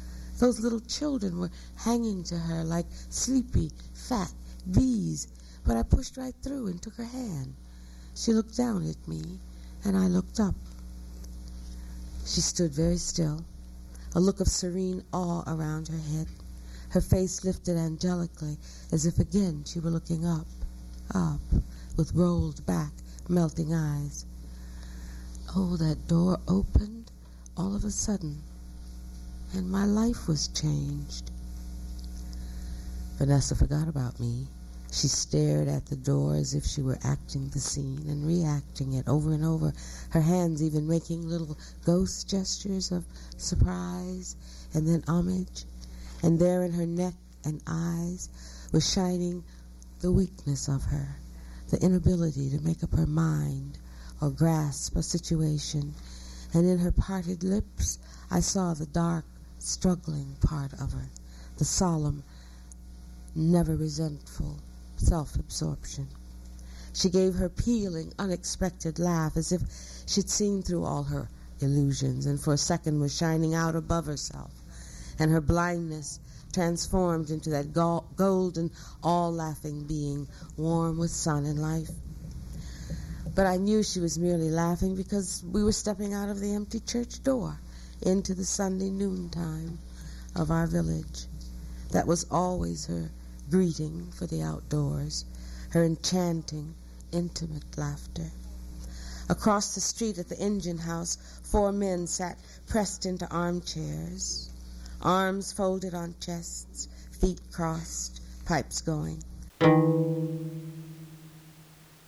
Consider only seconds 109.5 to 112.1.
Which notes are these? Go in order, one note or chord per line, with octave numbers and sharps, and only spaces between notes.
D#3 E3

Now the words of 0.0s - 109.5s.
Those little children were hanging to her like sleepy, fat bees, but I pushed right through and took her hand. She looked down at me, and I looked up. She stood very still, a look of serene awe around her head, her face lifted angelically as if again she were looking up, up, with rolled back, melting eyes. Oh, that door opened all of a sudden and my life was changed. Vanessa forgot about me She stared at the door as if she were acting the scene and reacting it over and over, her hands even making little ghost gestures of surprise and then homage. And there in her neck and eyes was shining the weakness of her, the inability to make up her mind or grasp a situation. And in her parted lips, I saw the dark, struggling part of her, the solemn, never resentful self absorption. She gave her pealing, unexpected laugh as if she'd seen through all her illusions and for a second was shining out above herself. And her blindness transformed into that golden, all laughing being, warm with sun and life. But I knew she was merely laughing because we were stepping out of the empty church door into the Sunday noontime of our village. That was always her greeting for the outdoors, her enchanting, intimate laughter. Across the street at the engine house, four men sat pressed into armchairs, arms folded on chests, feet crossed, pipes going.